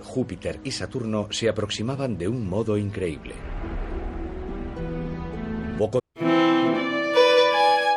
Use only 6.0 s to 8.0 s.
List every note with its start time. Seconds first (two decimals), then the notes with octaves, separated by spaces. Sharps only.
6.19 E3 C4
6.79 D5
7.14 B4
7.54 G#5